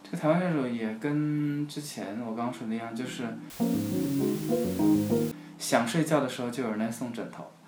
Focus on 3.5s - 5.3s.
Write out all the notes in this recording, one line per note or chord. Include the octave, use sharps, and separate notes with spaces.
F3 A#3 C#4
G#2
D#3 F#3 C#4
C#3
G#3 D#4 F#4
D#3
A#3 F4 B4
F#2
D#3 G#3 D#4
G#2
D#3 A#3 F4 A#4